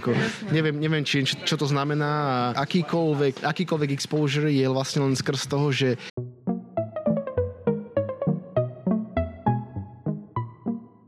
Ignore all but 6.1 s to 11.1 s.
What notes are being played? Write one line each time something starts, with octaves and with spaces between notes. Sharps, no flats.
B2
F#3 A#3
A2 E5
D#5
E3 A3 D5
C#5
C5
F#2 B4
D#3 G#3 A#4
G#2 C#5
C5
C#5
D#3 F#3 A#3
B2 D#5
F#3 A3
E2 E5
B2 G#3 G#5
G2
D#3 G#3
A#2 B5
G3 A#3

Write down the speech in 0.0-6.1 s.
Ako, neviem, neviem či, čo, to znamená akýkoľvek, akýkoľvek exposure je vlastne len skrz toho, že